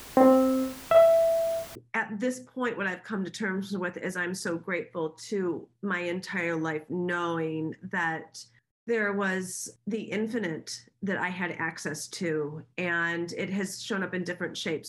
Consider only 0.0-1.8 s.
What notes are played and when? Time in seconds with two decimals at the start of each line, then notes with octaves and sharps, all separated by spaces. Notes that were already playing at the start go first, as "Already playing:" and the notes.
0.17 C4
0.91 E5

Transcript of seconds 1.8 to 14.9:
at this point, what I've come to terms with is I'm so grateful to my entire life knowing that there was the infinite that I had access to, and it has shown up in different shapes.